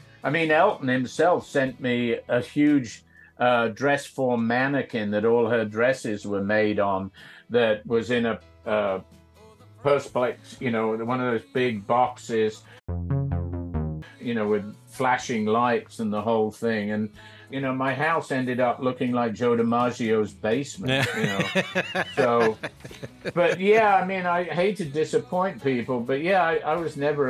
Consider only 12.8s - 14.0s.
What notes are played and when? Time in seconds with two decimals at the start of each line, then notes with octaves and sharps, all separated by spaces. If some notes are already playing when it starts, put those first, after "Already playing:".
12.88 F2
13.10 C#3
13.31 F2
13.53 F2
13.74 D#2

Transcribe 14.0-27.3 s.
you know with flashing lights and the whole thing and you know my house ended up looking like joe dimaggio's basement you know so but yeah, I mean, I hate to disappoint people, but yeah, I, I was never